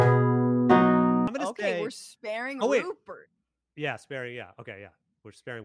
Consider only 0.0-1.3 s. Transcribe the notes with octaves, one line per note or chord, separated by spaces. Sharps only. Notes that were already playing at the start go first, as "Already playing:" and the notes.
Already playing: B2 B3 G#4
F#3 D#4 F#4